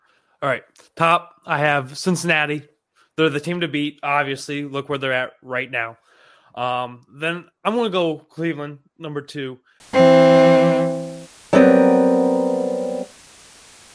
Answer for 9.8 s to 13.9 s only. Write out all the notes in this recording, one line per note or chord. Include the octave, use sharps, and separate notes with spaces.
E3 C4
F#3 G3 B3 C4 A#4 B4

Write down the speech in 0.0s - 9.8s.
All right, top. I have Cincinnati they're the team to beat. Obviously, look where they're at right now. Um, then I'm going to go Cleveland number two